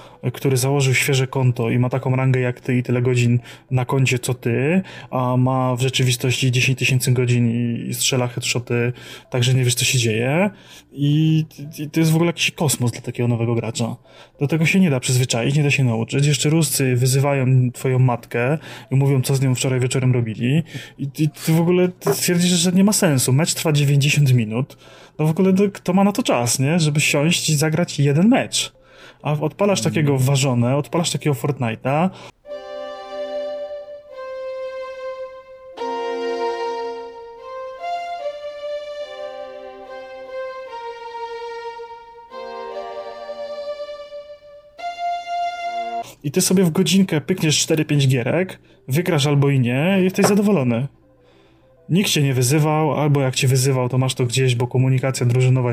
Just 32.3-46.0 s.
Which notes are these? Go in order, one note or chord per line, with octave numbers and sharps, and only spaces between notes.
C4 G4 D5
C5
C4 F4 A#4
C5
F5
D5
C4 G4
C5
C5
A#4
A#3 G4 C5
D5
F5
A#3 F4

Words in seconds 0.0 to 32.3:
e, który założył świeże konto i ma taką rangę jak ty i tyle godzin na koncie co ty, a ma w rzeczywistości 10 tysięcy godzin i strzela headshoty, także nie wiesz co się dzieje I, to jest w ogóle jakiś kosmos dla takiego nowego gracza. Do tego się nie da przyzwyczaić, nie da się nauczyć. Jeszcze Ruscy wyzywają twoją matkę i mówią co z nią wczoraj wieczorem robili i, i ty w ogóle stwierdzisz, że nie ma sensu. Mecz trwa 90 minut. No w ogóle kto ma na to czas, nie? Żeby siąść i zagrać jeden mecz. A odpalasz takiego ważone, odpalasz takiego Fortnite'a